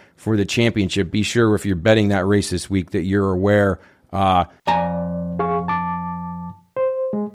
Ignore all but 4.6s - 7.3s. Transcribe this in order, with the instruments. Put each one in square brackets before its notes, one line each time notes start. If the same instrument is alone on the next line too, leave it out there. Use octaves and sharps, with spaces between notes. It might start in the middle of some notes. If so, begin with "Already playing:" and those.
[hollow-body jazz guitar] F2 G#5 A#5 [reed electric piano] D5
[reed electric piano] G#4 F5 C#6
A5 D6
C5
G#3